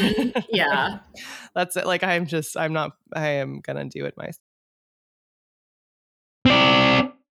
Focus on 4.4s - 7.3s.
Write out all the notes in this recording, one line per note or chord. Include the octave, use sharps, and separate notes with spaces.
C4 D5